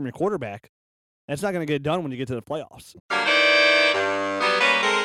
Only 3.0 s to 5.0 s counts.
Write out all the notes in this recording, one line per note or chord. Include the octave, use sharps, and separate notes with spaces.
D3 F#3 G3 A#3 F5
D#3 D#4 E4 B4 C5 D5
G2
F#3 G3 B3
G3 A#3 B3 C#4 B4
G#3 C4 A4 A#4